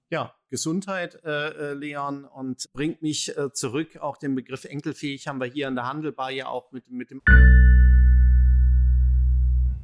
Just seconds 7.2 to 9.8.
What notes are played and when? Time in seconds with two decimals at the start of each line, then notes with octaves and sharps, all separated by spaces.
7.27 B1 F#6 A6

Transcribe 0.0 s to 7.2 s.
Ja, Gesundheit, äh, äh, Leon, und bringt mich äh, zurück. Auch den Begriff enkelfähig haben wir hier in der Handelbar ja auch mit, mit dem